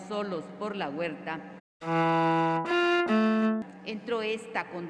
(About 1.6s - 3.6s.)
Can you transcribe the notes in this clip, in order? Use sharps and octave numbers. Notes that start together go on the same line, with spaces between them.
E3
F4
A3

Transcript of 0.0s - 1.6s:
solos por la huerta,